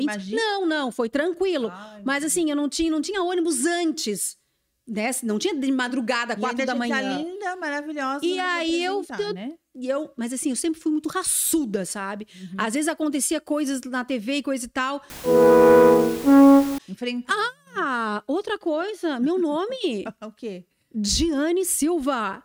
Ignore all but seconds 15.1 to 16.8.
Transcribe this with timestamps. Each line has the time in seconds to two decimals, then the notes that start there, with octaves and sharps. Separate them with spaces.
15.26 E3 A#3 B3 G#4 B4
16.26 C#4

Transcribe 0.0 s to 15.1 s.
Imagina. Não, não, foi tranquilo. Ai, Mas assim, eu não tinha, não tinha ônibus antes. Né? Não tinha de madrugada, quatro da que manhã. estar linda, maravilhosa. E pra aí eu- eu- Né? E eu, mas assim, eu sempre fui muito raçuda, sabe? Às vezes acontecia coisas na TV e coisa e tal.